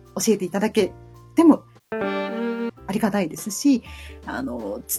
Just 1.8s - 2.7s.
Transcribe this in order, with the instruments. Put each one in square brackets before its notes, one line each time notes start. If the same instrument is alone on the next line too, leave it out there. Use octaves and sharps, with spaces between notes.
[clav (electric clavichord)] A3
[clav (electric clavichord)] G3 [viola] D4
[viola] A#3